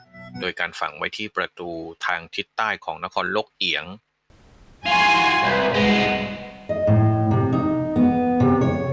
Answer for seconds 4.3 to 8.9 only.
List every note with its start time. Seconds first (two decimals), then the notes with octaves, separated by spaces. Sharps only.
4.86 F4 F#4 G#5 C6
5.44 C2 B4
5.74 C2 G#2 G#3 B3
6.69 D#5
6.87 A2
7.31 C3
7.53 D#4
7.96 B3
8.40 C3
8.61 C#5